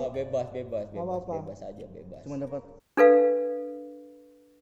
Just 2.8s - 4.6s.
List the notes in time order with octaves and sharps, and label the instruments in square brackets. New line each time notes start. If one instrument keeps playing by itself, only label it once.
[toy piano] D4 A4 B4 F5